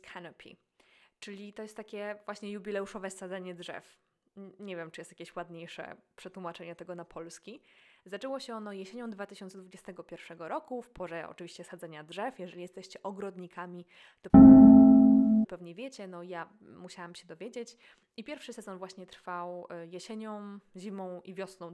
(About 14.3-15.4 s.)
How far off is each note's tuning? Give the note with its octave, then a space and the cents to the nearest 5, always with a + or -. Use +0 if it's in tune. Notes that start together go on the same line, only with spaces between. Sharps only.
A3 -10 C4 +25